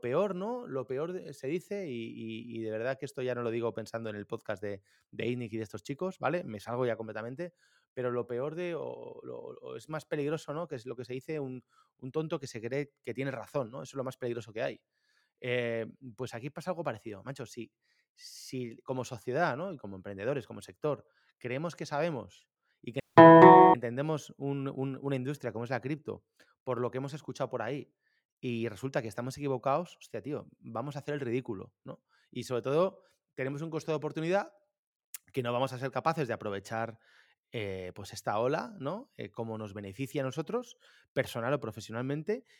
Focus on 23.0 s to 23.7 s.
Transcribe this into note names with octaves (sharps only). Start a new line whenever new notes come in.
E3
F#3